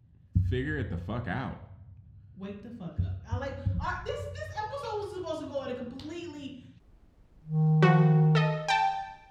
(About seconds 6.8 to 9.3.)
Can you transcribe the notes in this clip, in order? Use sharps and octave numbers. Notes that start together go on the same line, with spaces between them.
D#3
F3 F#4
A4 D#5
G5 A5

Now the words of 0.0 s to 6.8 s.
figure it the fuck out. Wake the fuck up. I like our, this. This episode was supposed to go in a completely